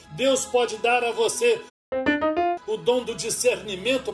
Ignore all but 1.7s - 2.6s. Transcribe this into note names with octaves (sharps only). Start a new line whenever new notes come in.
C4
D4
D#4
F4